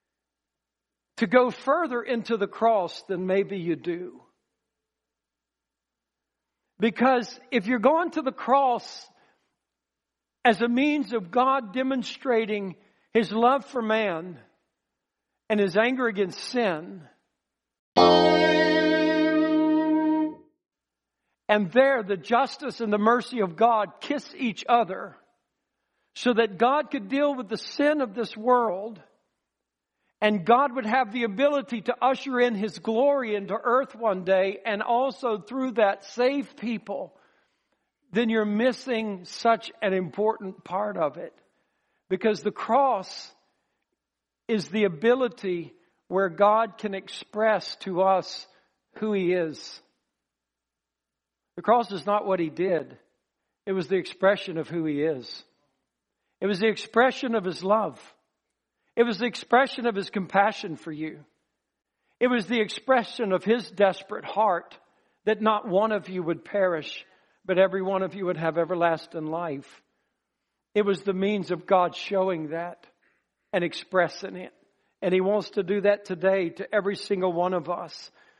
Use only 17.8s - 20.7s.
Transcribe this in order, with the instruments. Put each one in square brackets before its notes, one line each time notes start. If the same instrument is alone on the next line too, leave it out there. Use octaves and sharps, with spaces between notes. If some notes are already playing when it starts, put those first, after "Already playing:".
[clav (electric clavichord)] F2 [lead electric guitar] D#4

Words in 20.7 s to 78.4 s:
And there, the justice and the mercy of God kiss each other so that God could deal with the sin of this world and God would have the ability to usher in His glory into earth one day and also through that save people, then you're missing such an important part of it. Because the cross is the ability where God can express to us who He is. The cross is not what He did. It was the expression of who He is. It was the expression of His love. It was the expression of his compassion for you. It was the expression of his desperate heart that not one of you would perish, but every one of you would have everlasting life. It was the means of God showing that and expressing it. And he wants to do that today to every single one of us.